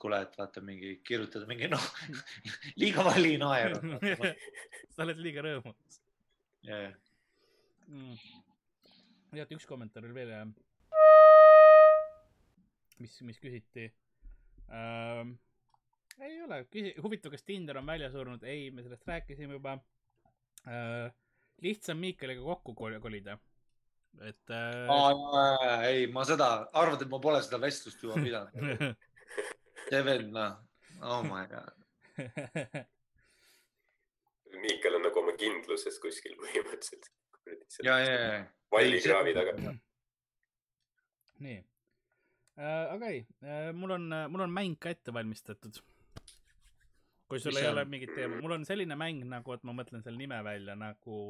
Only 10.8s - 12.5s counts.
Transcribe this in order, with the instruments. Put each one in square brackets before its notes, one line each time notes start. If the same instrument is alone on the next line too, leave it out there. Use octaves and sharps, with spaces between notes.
[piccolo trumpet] D#5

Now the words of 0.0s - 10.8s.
kuule, et vaata mingi kirjutada mingi noh, liiga vali naeru. sa oled liiga rõõmus Yeah. mm.. tead, üks kommentaar oli veel,